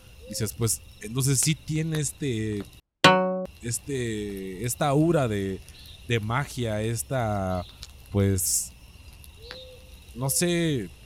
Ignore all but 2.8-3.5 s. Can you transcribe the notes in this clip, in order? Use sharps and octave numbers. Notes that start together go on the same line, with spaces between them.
F#3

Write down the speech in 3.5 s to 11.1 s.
este, esta aura de, de magia, esta, pues, no sé,